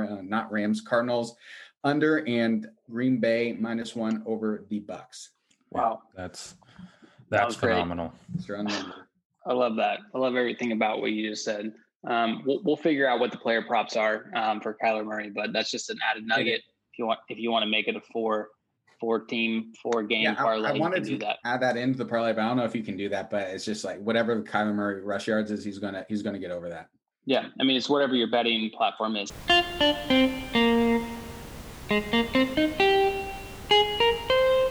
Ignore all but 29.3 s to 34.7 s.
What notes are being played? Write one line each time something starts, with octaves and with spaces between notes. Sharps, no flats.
F4
D4
C4
A#3
G#3
A#3
C4
D#4
G4
G#4
A#4
C5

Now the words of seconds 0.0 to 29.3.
not Rams, Cardinals under, and Green Bay minus one over the Bucs. Wow, that's that's that phenomenal. I love that. I love everything about what you just said. Um, we'll, we'll figure out what the player props are um, for Kyler Murray, but that's just an added nugget. If you want, if you want to make it a four, four team, four game yeah, parlay, I, I wanted to that. add that into the parlay, but I don't know if you can do that. But it's just like whatever Kyler Murray rush yards is, he's gonna he's gonna get over that. Yeah, I mean it's whatever your betting platform is.